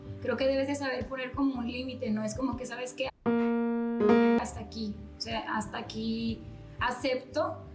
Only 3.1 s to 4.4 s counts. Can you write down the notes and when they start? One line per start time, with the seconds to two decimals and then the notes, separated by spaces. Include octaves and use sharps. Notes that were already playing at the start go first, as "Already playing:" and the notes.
3.26 A#3
4.00 G#3
4.09 A#3